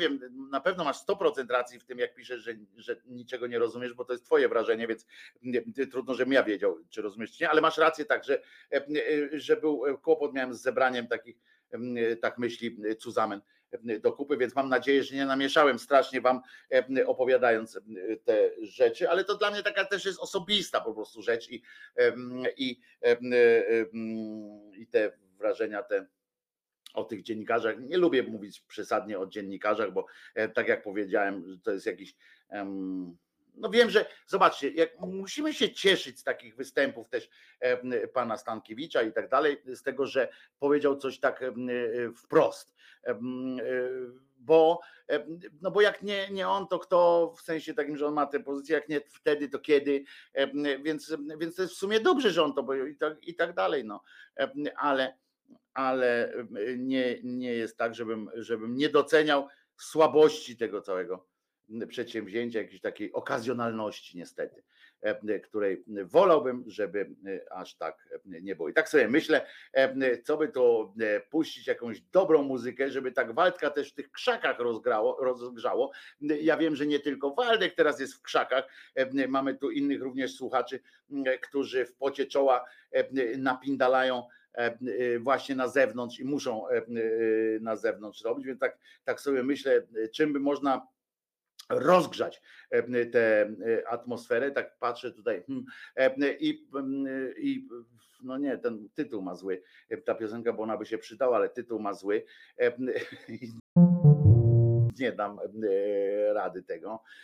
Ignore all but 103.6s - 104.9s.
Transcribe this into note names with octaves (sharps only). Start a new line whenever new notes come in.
F3
D3
G#2
A#2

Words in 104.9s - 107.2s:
nie dam rady tego.